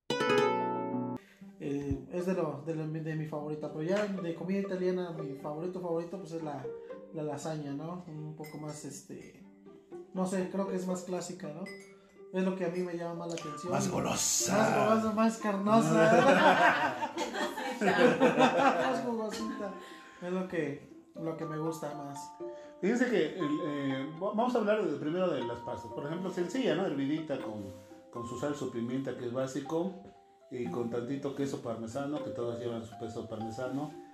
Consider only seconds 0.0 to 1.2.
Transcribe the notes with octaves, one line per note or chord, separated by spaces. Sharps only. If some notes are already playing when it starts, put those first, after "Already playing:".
C#4 B4
A4
B2 G#4
A4
F#3
E4
C#4
B2